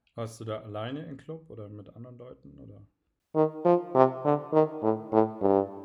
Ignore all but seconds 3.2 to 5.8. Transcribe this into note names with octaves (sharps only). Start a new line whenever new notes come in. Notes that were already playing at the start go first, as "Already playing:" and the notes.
D#3
F3
C3
D3
D#3
A2
A2
G2